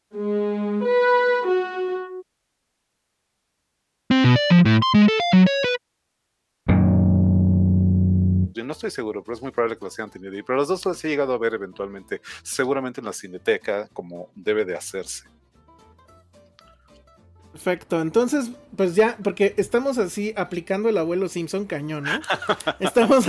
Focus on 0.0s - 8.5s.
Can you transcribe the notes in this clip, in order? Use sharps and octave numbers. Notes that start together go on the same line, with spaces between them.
G#3
B4
F#4
C4
B2
D5
F3
A2
C6
G#3
A4
F5
F#3
C#5
B4
F#2 A#2 D#3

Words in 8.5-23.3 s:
bien, no estoy seguro, pero es muy probable que las hayan tenido ahí. Pero las dos las he llegado a ver eventualmente, seguramente en la cineteca, como debe de hacerse. Perfecto, entonces, pues ya, porque estamos así aplicando el abuelo Simpson cañón, ¿no? Estamos